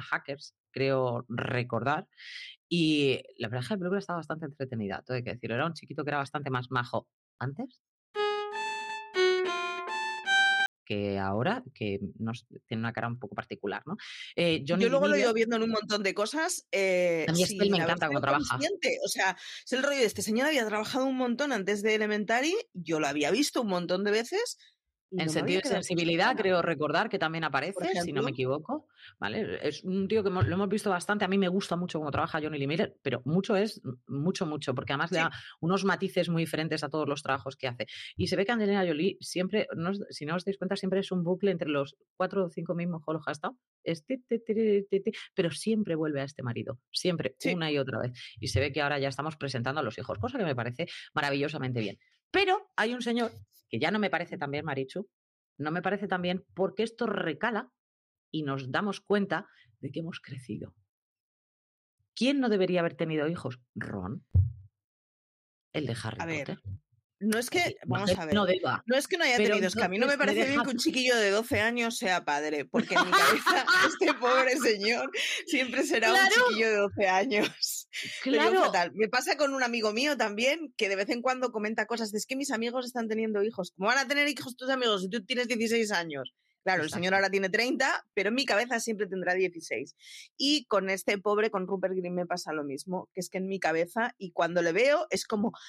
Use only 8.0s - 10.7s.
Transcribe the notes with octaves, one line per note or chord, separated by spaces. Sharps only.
G#4
A5
F#4
F4
A5
G5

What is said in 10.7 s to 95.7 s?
que ahora, que nos, tiene una cara un poco particular, ¿no? Eh, Yo luego lo he ido viendo en un montón de cosas. Eh, a mí me encanta cómo trabaja. O sea, es el rollo de este señor había trabajado un montón antes de Elementary, yo lo había visto un montón de veces, en sentido de sensibilidad, creo recordar que también aparece, si no me equivoco. ¿Vale? Es un tío que lo hemos visto bastante. A mí me gusta mucho cómo trabaja Johnny Lee Miller, pero mucho es mucho, mucho, porque además le da unos matices muy diferentes a todos los trabajos que hace. Y se ve que Angelina Jolie siempre, si no os dais cuenta, siempre es un bucle entre los cuatro o cinco mismos ha estado. pero siempre vuelve a este marido, siempre, una y otra vez. Y se ve que ahora ya estamos presentando a los hijos, cosa que me parece maravillosamente bien. Pero hay un señor que ya no me parece tan bien, Marichu, no me parece tan bien porque esto recala y nos damos cuenta de que hemos crecido. ¿Quién no debería haber tenido hijos? Ron. El de Harry Potter. No es que, vamos a ver, no, es que no haya tenido, es que a mí no me parece bien que un chiquillo de 12 años sea padre, porque en mi cabeza este pobre señor siempre será un chiquillo de 12 años. Claro. Me pasa con un amigo mío también, que de vez en cuando comenta cosas de es que mis amigos están teniendo hijos. ¿Cómo van a tener hijos tus amigos si tú tienes 16 años? Claro, el señor ahora tiene 30, pero en mi cabeza siempre tendrá 16. Y con este pobre, con Rupert Green, me pasa lo mismo, que es que en mi cabeza, y cuando le veo, es como,